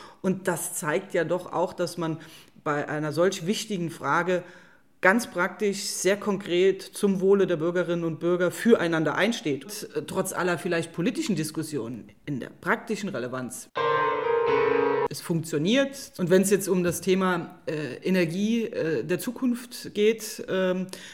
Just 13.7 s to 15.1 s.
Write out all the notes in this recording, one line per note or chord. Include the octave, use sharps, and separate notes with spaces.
D3 A#4 C5
A#4
A4 B4
G#4 A#4
C#3 A4 B4
G#4 A#4